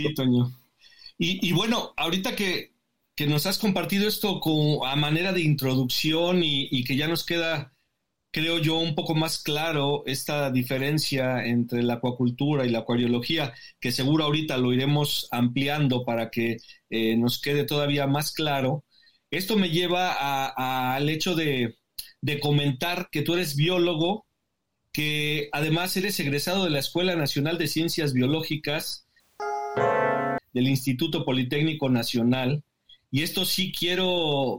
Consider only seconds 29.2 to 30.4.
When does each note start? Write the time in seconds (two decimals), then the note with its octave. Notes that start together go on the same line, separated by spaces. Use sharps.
29.40 G#4 F5
29.77 C#3 A3 B3 C5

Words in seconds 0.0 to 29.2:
Sí, sí, Toño. Y, bueno, ahorita que, nos has compartido esto a manera de introducción y, que ya nos queda, creo yo, un poco más claro esta diferencia entre la acuacultura y la acuariología, que seguro ahorita lo iremos ampliando para que eh, nos quede todavía más claro. Esto me lleva al hecho de, de comentar que tú eres biólogo, que además eres egresado de la Escuela Nacional de Ciencias Biológicas